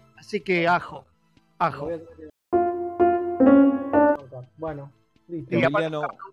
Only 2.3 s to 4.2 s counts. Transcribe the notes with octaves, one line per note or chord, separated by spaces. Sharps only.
F4
F4
C4
C#4
D4